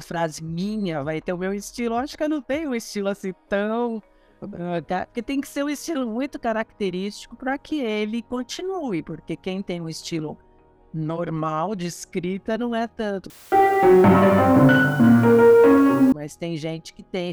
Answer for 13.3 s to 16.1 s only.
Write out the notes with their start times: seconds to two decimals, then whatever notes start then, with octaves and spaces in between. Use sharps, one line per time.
13.52 G4
13.83 F#3
14.04 G2
14.22 D5
14.38 C4
14.56 D3
14.69 F#6
15.00 A#2
15.23 A#4
15.39 A#4
15.64 C#4
15.89 C3